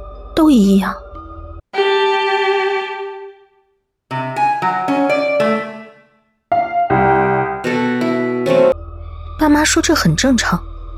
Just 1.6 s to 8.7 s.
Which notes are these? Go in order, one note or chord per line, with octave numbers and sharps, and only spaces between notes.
G4 A5
C3
G#5
F#3
C#4
D5
A3
F5
C2 G5
B2 F#4 A4
E4
F#3 A3 C4 C#4